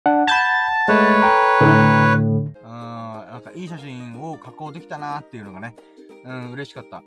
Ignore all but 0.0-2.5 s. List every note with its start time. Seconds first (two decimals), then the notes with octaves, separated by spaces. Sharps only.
0.06 D4 F#5
0.27 A5 B5 G6 G#6
0.88 G#3 A3 B4 C#5
1.22 A4 G5 A#5
1.61 A2 D3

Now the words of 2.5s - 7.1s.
うん、なんかいい写真を加工できたなっていうのがね、うん、嬉しかった。